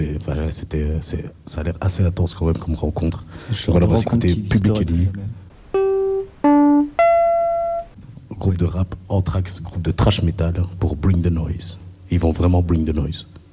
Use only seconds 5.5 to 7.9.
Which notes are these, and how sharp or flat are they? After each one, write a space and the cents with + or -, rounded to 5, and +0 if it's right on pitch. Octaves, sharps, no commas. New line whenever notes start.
G4 -20
D4 -20
E5 +45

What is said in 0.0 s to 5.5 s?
Et enfin, c'était, ça a l'air assez intense quand même comme rencontre. Voilà, on va s'écouter Public Enemy,